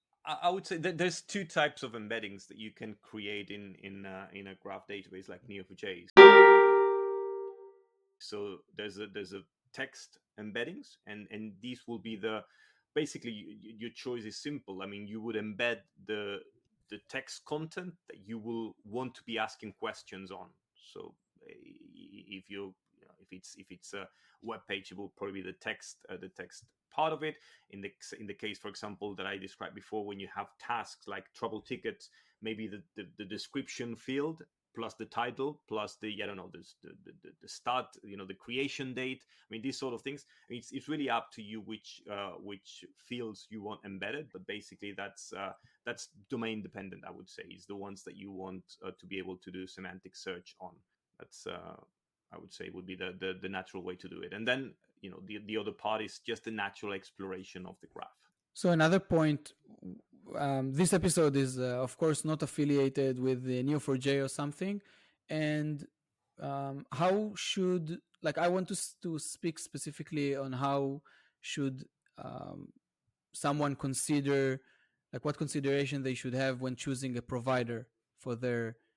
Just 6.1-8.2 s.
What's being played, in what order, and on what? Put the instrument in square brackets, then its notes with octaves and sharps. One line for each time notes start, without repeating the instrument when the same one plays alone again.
[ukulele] G4 A#4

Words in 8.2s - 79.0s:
So there's a there's a text embeddings, and and these will be the basically your choice is simple. I mean, you would embed the the text content that you will want to be asking questions on. So eh, if you, you know, if it's if it's a web page, it will probably be the text uh, the text part of it. In the in the case, for example, that I described before, when you have tasks like trouble tickets, maybe the, the, the description field plus the title plus the I don't know the, the the start you know the creation date I mean these sort of things it's it's really up to you which uh, which fields you want embedded but basically that's uh, that's domain dependent I would say is the ones that you want uh, to be able to do semantic search on that's uh, I would say would be the, the the natural way to do it. And then you know the the other part is just the natural exploration of the graph. So another point, um, this episode is uh, of course not affiliated with the Neo4j or something, and um, how should like I want to to speak specifically on how should um, someone consider like what consideration they should have when choosing a provider for their